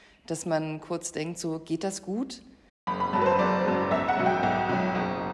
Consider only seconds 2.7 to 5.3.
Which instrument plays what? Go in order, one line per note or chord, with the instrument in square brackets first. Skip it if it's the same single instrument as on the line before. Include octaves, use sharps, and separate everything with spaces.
[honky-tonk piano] F#1 B5
B5
F#2 F#3 A5
B4
C5
F#1 D5
F#2 F#3
B1 E5
F#5
B2 F#3
G5
B1
B2 F#3
F#1